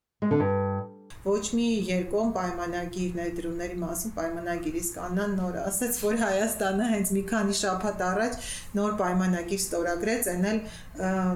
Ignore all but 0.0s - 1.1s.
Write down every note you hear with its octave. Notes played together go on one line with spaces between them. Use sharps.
G#3
D3
G2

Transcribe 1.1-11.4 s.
ոչ մի երկում պայմանագիր ներդրումների մասին պայմանագիր իսկ Աննան նոր ասաց, որ Հայաստանը հենց մի քանի շաբաթ առաջ նոր պայմանագիր ստորագրեց, այնել